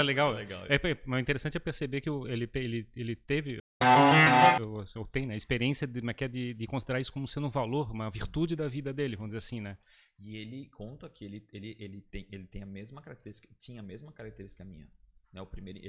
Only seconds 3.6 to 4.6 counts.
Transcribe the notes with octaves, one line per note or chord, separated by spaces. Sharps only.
B2
C#3
D#3
B2
F3